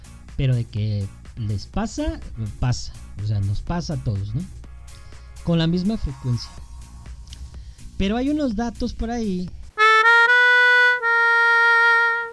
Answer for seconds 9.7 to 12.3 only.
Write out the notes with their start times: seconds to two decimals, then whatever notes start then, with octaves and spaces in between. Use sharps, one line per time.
9.79 A4
10.04 A#4
10.28 B4
11.02 A#4